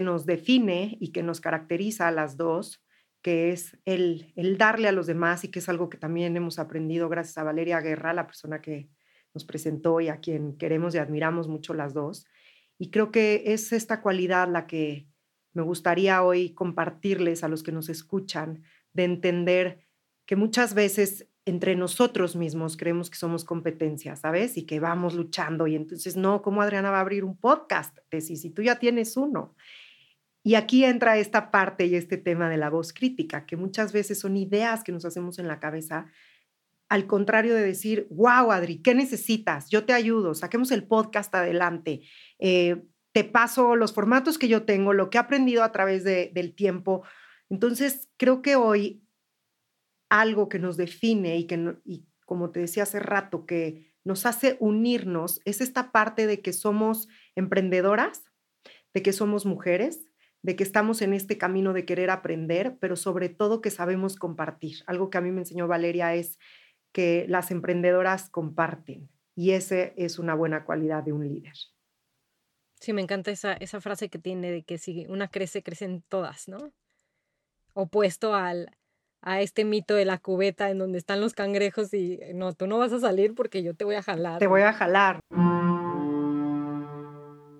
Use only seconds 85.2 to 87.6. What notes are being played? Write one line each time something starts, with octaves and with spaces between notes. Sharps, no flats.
F3
D3